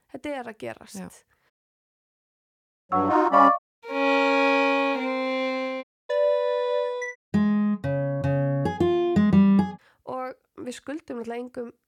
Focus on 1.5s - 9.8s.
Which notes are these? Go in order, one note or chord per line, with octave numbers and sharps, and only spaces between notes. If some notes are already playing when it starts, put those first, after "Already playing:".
G2 F#3 F#5 C#6 E6
D#4 F4 F#4
G3 C#4 D5 D#5 F5 B5 C#6
C#4 A#4
C4
B4 D5
B6
G#3
C#3
C#3
G#4
F4
G#3
G3
G#4